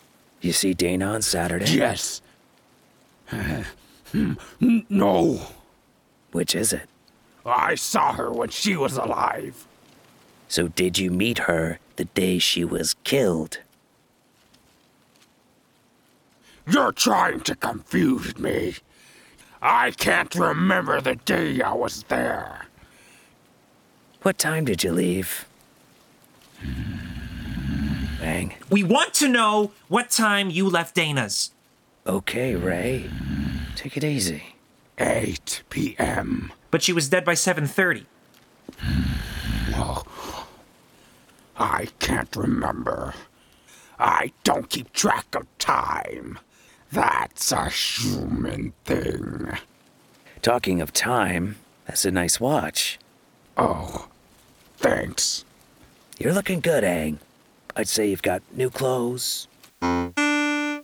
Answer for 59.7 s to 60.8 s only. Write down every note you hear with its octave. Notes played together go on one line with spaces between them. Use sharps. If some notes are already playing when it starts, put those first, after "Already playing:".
F2
D4